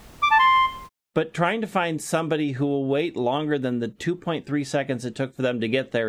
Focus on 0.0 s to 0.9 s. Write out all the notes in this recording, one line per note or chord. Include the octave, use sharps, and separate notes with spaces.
D6
A5
C6